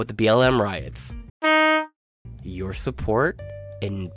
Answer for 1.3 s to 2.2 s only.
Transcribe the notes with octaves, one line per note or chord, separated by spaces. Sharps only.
D#4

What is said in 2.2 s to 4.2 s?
Your support and